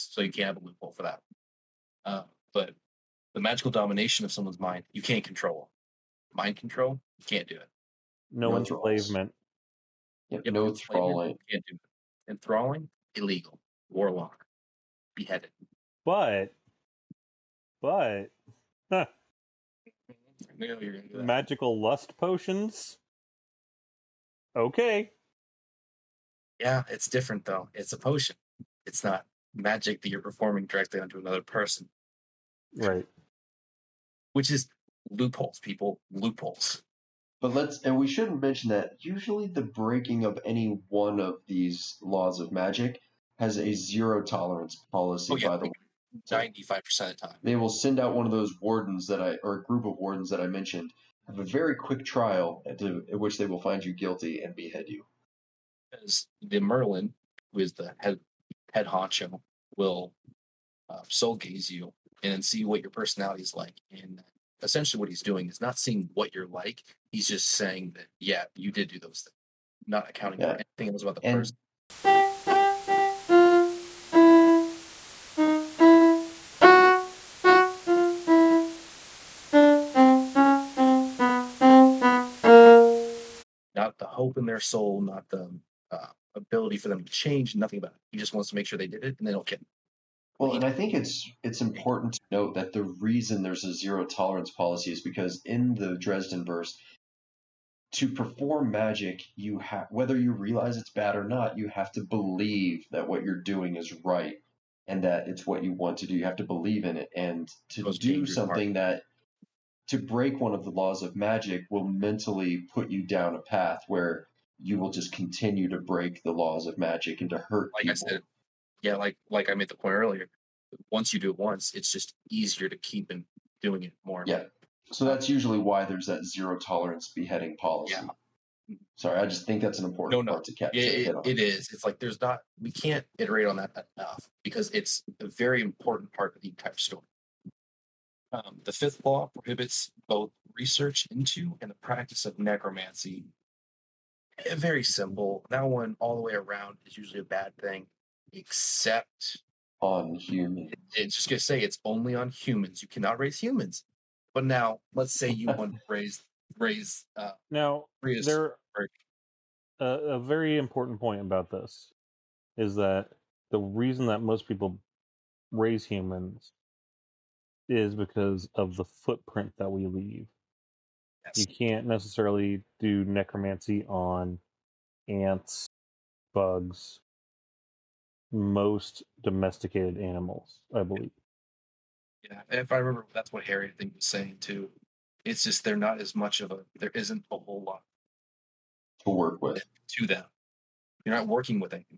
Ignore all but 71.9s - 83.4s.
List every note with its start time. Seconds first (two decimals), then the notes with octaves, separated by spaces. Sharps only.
72.05 G4
72.47 G4
72.88 G4
73.29 F4
74.12 E4
75.37 D#4
75.79 E4
76.62 F#4
77.44 F#4
77.87 F4
78.28 E4
79.53 D4
79.95 C4
80.36 C#4
80.77 C4
81.19 B3
81.61 C4
82.02 B3
82.44 A#3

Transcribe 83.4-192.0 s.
not the hope in their soul, not the uh, ability for them to change, nothing about it. He just wants to make sure they did it, and then he'll kill. them. Well, and I think it's it's important to note that the reason there's a zero tolerance policy is because in the Dresden verse, to perform magic, you have whether you realize it's bad or not, you have to believe that what you're doing is right and that it's what you want to do. You have to believe in it, and to Most do something that to break one of the laws of magic will mentally put you down a path where you will just continue to break the laws of magic and to hurt Like people. I said, yeah, like like I made the point earlier. Once you do it once, it's just easier to keep and doing it more. Yeah. So that's usually why there's that zero tolerance beheading policy. Yeah. Sorry, I just think that's an important No, no. part to catch. Yeah, it, it is. It's like there's not. We can't iterate on that enough because it's a very important part of the entire story. Um, the fifth law prohibits both research into and the practice of necromancy. Very simple. That one, all the way around, is usually a bad thing, except on humans. it's just gonna say it's only on humans. You cannot raise humans. But now, let's say you want to raise raise uh, Now, raise there a, a very important point about this is that the reason that most people raise humans is because of the footprint that we leave. You can't necessarily do necromancy on ants, bugs, most domesticated animals, I believe. Yeah, if I remember, that's what Harry I think was saying too. It's just they're not as much of a. There isn't a whole lot to work with. to them. You're not working with anything.